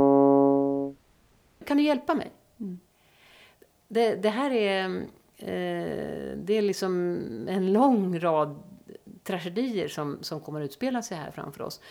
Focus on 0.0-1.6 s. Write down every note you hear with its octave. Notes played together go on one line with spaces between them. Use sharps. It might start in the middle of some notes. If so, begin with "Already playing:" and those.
Already playing: C#3